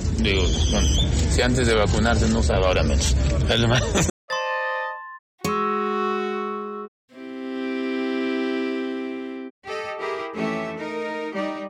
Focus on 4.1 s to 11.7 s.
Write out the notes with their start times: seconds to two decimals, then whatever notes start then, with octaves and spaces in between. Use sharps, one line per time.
4.30 C5 D5 D#5 A5 C6 A6
5.44 G#3 F#4 C#6 E6
7.14 C4 E4 G4
9.65 G4 A4 D#5
10.00 E4 G4 G#4 A#4
10.35 F2 E3 A3 C#4 G4 E5
10.75 D#4 A#4
11.34 G3 D#4 G4 D5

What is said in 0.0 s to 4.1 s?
Digo, bueno, si antes de vacunarse no usaba, ahora menos. Pero no